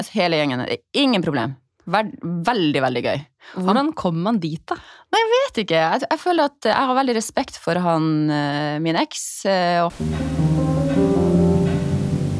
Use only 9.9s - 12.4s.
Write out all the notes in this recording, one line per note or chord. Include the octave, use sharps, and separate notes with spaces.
D#2
C4
D#3
C4
C#4
G3
F2
G3
G1
G1
G1
G1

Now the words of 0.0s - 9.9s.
deres. Hele gjengen. Ingen problem. Veld, veldig, veldig gøy. Hvordan kommer man dit, da? Nei, Jeg vet ikke. Jeg, jeg føler at jeg har veldig respekt for han, eh, min eks, eh, og